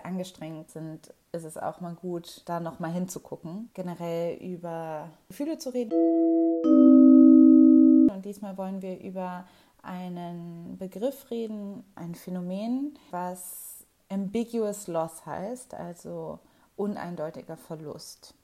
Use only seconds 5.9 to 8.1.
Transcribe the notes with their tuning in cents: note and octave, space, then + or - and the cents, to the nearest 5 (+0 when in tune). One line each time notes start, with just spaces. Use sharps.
E4 +0 B4 +0 E5 +30
C4 +0 D#4 +30 D5 +0